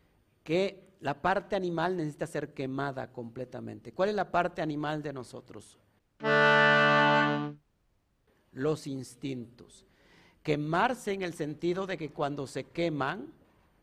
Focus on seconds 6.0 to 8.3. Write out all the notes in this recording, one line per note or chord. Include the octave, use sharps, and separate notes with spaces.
D3 A3 D4